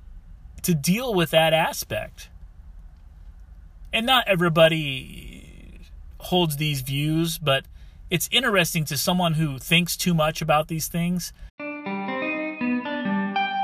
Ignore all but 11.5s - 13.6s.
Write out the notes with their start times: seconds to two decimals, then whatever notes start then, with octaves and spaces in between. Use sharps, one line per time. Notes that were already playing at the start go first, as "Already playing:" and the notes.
11.60 D4
11.86 G3
12.08 C4
12.22 D#4
12.61 B3
12.85 D4
13.05 G3
13.36 G5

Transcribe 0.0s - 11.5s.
to deal with that aspect. And not everybody holds these views, but it's interesting to someone who thinks too much about these things